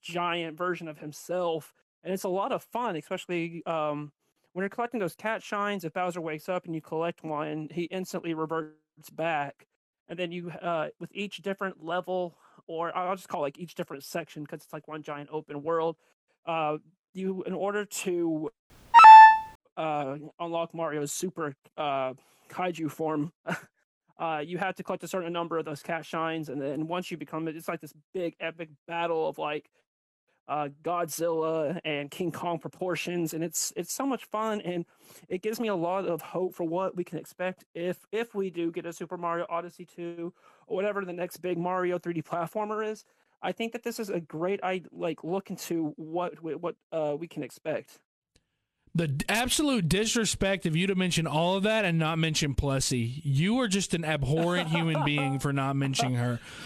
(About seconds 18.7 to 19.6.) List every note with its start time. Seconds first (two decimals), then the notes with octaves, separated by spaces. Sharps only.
18.94 A#5
18.99 E6
19.04 A5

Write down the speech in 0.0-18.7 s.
giant version of himself. And it's a lot of fun especially um, when you're collecting those cat shines if bowser wakes up and you collect one he instantly reverts back. And then you uh, with each different level or i'll just call it like each different section because it's like one giant open world uh, you in order to